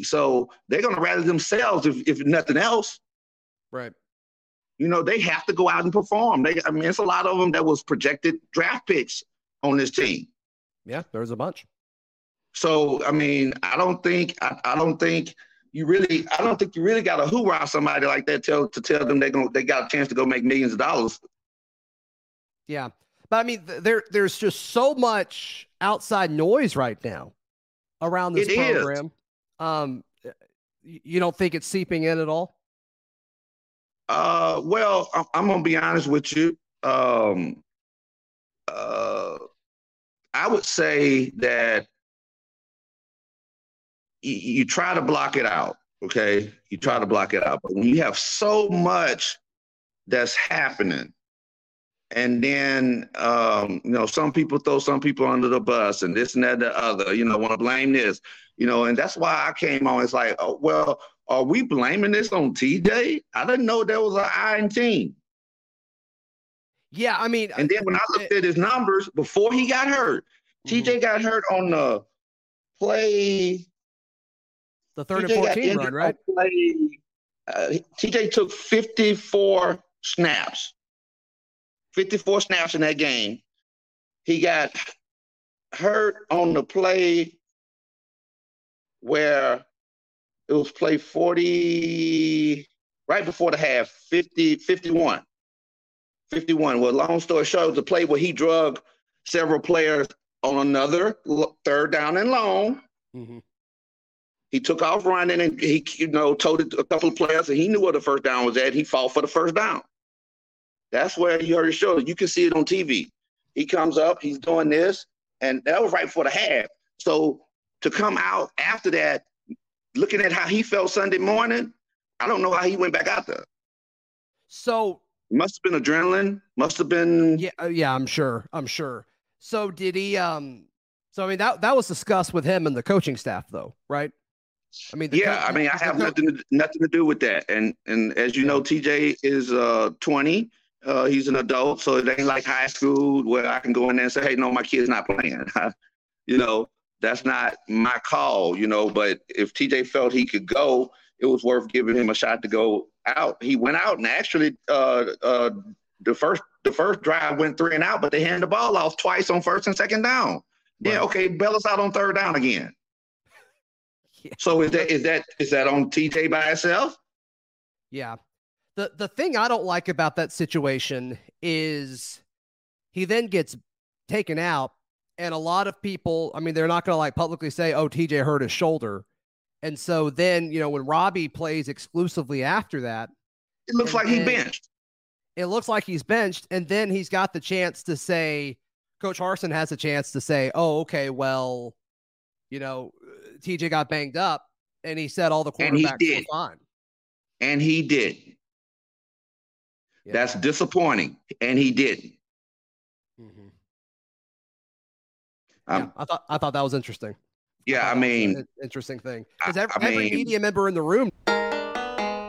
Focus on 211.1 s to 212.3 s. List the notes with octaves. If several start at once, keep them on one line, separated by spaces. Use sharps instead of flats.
G#3 A#4
D4
B3
G#3